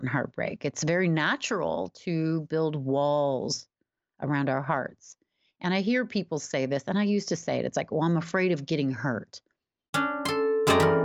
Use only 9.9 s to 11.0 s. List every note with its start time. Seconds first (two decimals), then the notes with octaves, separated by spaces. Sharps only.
9.94 C#4 D4
10.25 A4 C6
10.67 F#2 G#3 A3 C4 D5 A#5
10.80 E3 A#4